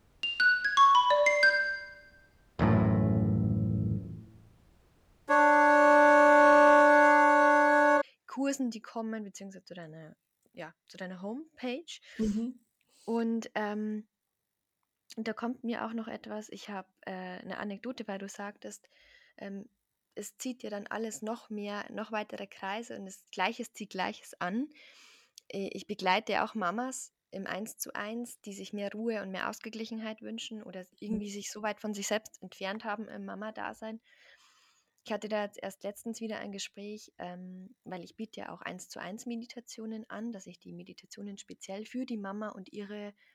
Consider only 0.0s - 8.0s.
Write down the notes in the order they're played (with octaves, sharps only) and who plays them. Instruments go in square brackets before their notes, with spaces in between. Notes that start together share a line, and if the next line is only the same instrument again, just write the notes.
[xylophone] F7
F#6
G#6
C#6
B5
D5
C7
G6
[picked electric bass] D#1 A1 F#2 A2
[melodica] D4 C#5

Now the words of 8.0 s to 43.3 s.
Kursen, die kommen, beziehungsweise zu deiner, ja, zu deiner Homepage. Mhm. Und ähm, da kommt mir auch noch etwas, ich habe äh, eine Anekdote, weil du sagtest, ähm, es zieht dir dann alles noch mehr, noch weitere Kreise und das Gleiches zieht Gleiches an. Äh, Ich begleite auch Mamas im 1 zu 1, die sich mehr Ruhe und mehr Ausgeglichenheit wünschen oder irgendwie sich so weit von sich selbst entfernt haben im Mama-Dasein. Ich hatte da jetzt erst letztens wieder ein Gespräch, ähm, weil ich biete ja auch 1 zu 1 Meditationen an, dass ich die Meditationen speziell für die Mama und ihre